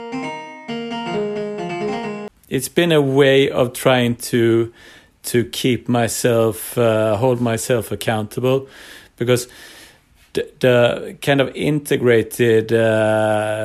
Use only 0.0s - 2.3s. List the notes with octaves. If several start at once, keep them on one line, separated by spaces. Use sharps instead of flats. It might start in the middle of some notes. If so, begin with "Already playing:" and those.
Already playing: A#3
C4
D#4
A#3
A#3
F3
G#3
G#3
F3
F3
G#3
C4
A#3
G#3